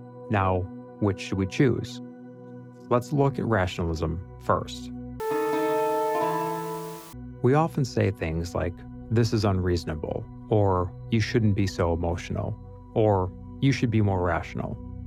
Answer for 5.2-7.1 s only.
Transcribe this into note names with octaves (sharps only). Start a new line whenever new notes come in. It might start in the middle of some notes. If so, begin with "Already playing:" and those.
Already playing: A4
D#3 D#4
D#3 D#4
F4
E3 E4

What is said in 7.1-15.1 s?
We often say things like, this is unreasonable, or you shouldn't be so emotional, or you should be more rational.